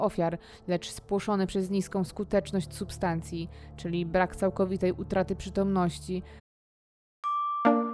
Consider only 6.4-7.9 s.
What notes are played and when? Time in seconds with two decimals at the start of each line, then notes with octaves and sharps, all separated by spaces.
7.24 D6
7.65 A#3 D4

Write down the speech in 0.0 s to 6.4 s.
ofiar, lecz spłoszony przez niską skuteczność substancji, czyli brak całkowitej utraty przytomności